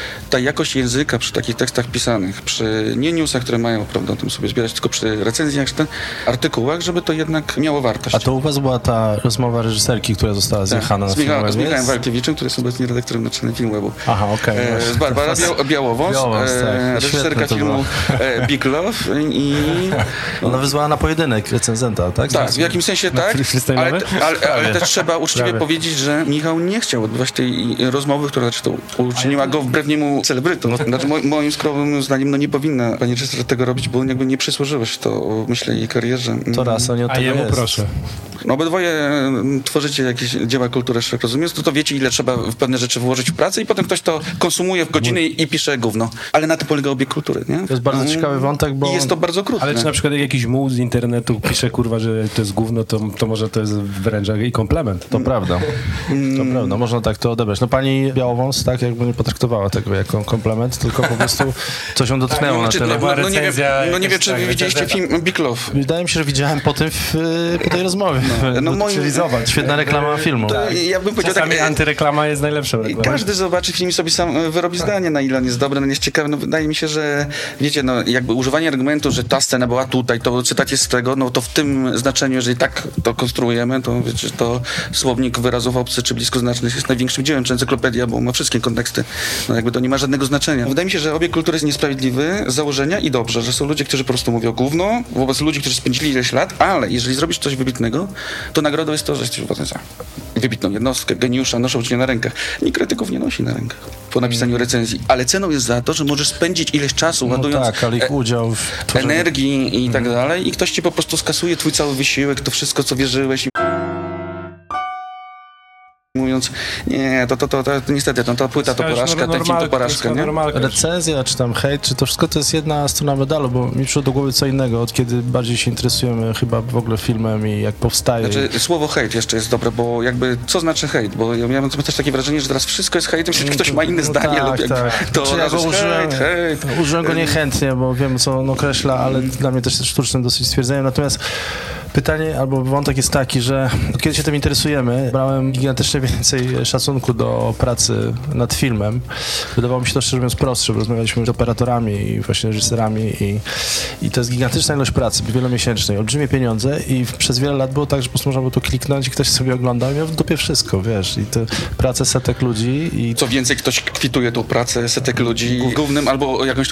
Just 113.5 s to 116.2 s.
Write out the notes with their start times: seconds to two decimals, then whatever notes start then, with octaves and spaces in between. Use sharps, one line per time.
113.55 F#2 E3 F4 E5 E6 G6
114.71 F#5 D6